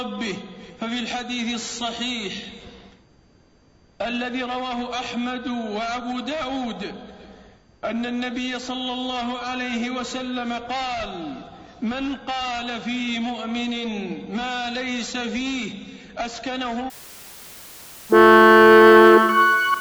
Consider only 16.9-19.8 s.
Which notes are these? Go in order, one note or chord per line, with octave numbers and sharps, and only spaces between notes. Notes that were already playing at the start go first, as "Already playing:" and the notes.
A3 F4 A4
C#6 F#6